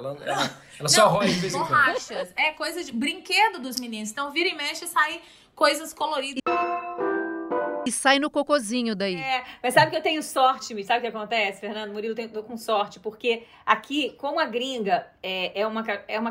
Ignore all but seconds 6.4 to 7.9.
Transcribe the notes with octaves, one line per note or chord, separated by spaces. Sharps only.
F4 B4 E6
E4 G4 B4
D4 F4 B4